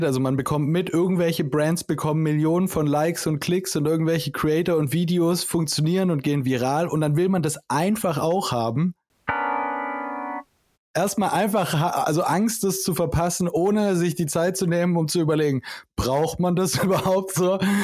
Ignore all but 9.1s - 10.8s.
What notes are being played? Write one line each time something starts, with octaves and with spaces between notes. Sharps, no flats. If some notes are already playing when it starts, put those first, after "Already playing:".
B3 C#4 D4 A#4 B4